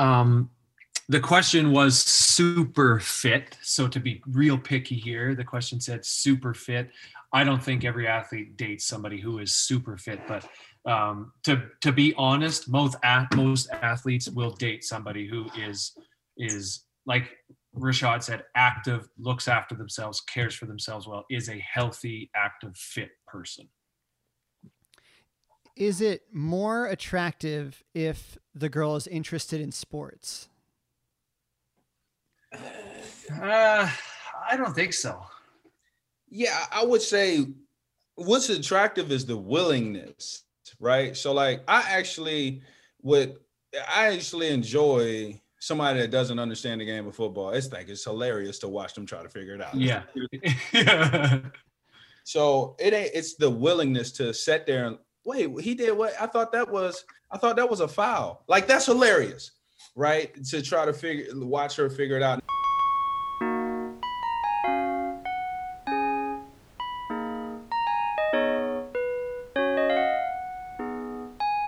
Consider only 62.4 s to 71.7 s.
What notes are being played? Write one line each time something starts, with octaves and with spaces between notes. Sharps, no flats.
C#6
C#6
C#6
A#3 D#4 F#4
B5
A#5
G#5
C#4 F#4 F5
F#5
C#4 G#4 G#5
B5
A#3 D#4 G#4
A#5
G#5
D#5
B3 D#4 G#4 C#5
B4
C#4 F#4 C#5
D#5
F5
F#5
B3 D#4 G#4
G#5